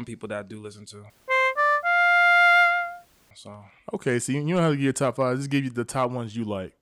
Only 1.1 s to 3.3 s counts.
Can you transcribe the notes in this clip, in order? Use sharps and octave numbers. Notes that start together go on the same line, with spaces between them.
C5
D5
F5